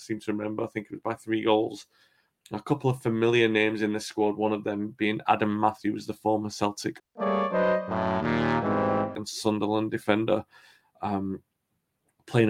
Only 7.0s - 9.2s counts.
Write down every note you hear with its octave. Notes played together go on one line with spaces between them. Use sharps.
G3 A3 A#3 G#4 C#5 D5
F#3 D4 B4 C5 D#5
F#2 A2
D#2 A#2
G#2 B2 E3 G3 C4